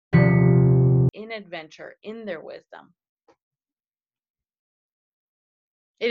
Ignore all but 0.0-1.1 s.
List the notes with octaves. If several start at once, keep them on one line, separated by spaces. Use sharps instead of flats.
D#1 C3 F3 B6 C#7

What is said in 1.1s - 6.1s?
in adventure, in their wisdom. It